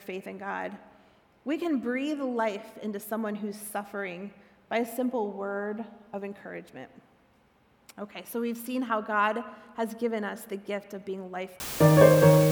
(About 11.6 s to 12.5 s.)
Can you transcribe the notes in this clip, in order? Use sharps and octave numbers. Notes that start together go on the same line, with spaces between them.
D#3 D5
C#5
C5
D#3 C#5